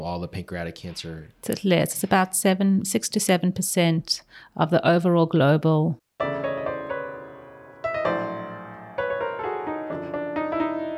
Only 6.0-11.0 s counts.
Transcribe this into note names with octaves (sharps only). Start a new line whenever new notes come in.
E1 D2 C#3 D5 E5
C#5 D#5
D#5
C5 D5
B4 C#5
E5
D#5
A#1 A2 F#3 C5 D5
B4 C#5
C#5
A#4 C5
A4
F#4 G#4
D#4
F#1 F#2 D3 F3 D4
D4
D#4
E4
D#4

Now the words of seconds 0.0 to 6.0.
all the pancreatic cancer. It's less. It's about seven, six to seven percent of the overall global.